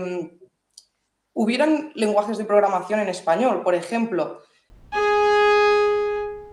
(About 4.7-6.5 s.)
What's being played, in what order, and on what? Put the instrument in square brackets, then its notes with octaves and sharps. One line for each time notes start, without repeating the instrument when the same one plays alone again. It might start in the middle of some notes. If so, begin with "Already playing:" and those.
[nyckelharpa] G#4 G#5